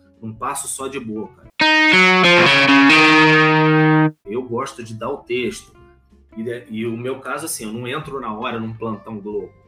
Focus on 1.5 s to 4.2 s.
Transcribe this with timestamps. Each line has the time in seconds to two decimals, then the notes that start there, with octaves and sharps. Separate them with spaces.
1.61 D#4
1.93 F#3
2.25 F3
2.38 B2
2.46 C#3
2.68 C#3
2.89 D#3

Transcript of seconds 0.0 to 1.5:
Não passo só de boca.